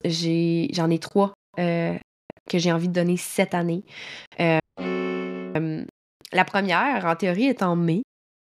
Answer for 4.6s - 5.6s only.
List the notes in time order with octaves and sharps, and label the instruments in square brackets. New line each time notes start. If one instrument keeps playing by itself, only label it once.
[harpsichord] F#2 [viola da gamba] C4 F#4 A4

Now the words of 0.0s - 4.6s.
j'en ai trois euh, que j'ai envie de donner cette année.